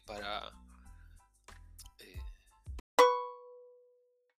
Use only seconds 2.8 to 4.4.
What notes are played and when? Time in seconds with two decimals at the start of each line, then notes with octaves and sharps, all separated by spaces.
2.99 B4 C#6